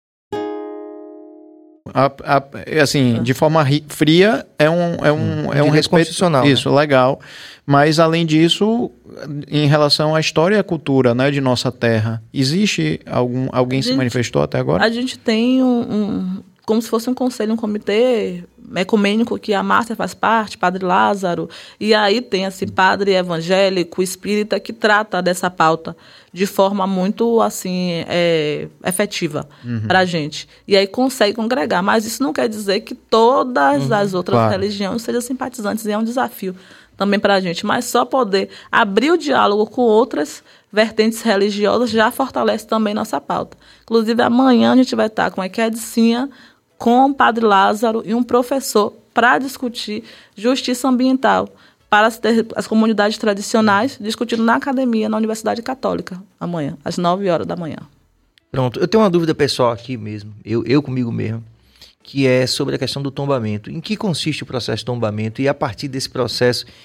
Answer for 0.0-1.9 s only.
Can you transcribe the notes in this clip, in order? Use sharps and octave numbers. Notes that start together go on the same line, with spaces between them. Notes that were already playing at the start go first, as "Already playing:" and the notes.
D#4 F4 G#4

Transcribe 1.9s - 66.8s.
A, a, assim, de forma ri, fria, é um, é um, é um respeito constitucional. Isso, né? legal. Mas, além disso, em relação à história e à cultura né, de nossa terra, existe algum. Alguém Gente, se manifestou até agora? A gente tem um, um- como se fosse um conselho, um comitê ecumênico que a Márcia faz parte, Padre Lázaro, e aí tem assim padre evangélico, espírita que trata dessa pauta de forma muito assim é, efetiva para a gente. E aí consegue congregar, mas isso não quer dizer que todas as outras claro. religiões sejam simpatizantes, e é um desafio também para a gente, mas só poder abrir o diálogo com outras vertentes religiosas já fortalece também nossa pauta. Inclusive, amanhã a gente vai estar com a Equedicinha, com o Padre Lázaro e um professor para discutir justiça ambiental para as, as comunidades tradicionais, discutindo na academia, na Universidade Católica, amanhã, às 9 horas da manhã. Pronto, eu tenho uma dúvida pessoal aqui mesmo, eu, eu comigo mesmo, que é sobre a questão do tombamento. Em que consiste o processo de tombamento e a partir desse processo,